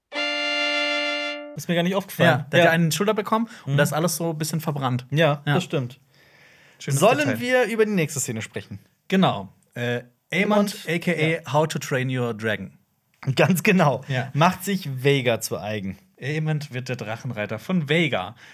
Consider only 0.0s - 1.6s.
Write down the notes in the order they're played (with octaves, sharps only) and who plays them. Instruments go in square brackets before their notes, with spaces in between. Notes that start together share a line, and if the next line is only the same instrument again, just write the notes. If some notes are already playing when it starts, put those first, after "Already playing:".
[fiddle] D4 F5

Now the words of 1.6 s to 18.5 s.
Ist mir gar nicht Ja, aufgefallen. der hat ja einen Schulter bekommen und da ist alles so ein bisschen verbrannt. ja, Ja. das stimmt. Schönes Sollen Detail. wir über die nächste Szene sprechen? Genau. Äh, Amond, aka How to Train Your Dragon. Ganz genau. Ja. Macht sich Vega zu eigen. Amond wird der Drachenreiter von Vega.